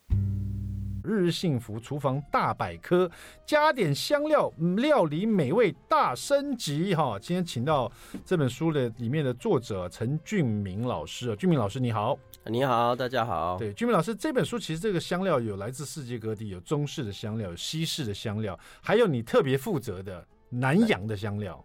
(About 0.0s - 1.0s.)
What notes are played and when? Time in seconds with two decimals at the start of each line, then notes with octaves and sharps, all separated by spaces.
0.10 B1 G2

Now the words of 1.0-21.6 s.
日日幸福厨房大百科，加点香料，料理美味大升级哈。今天请到这本书的里面的作者陈俊明老师，俊明老师你好，你好，大家好。对，俊明老师这本书其实这个香料有来自世界各地，有中式的香料，有西式的香料，还有你特别负责的南洋的香料。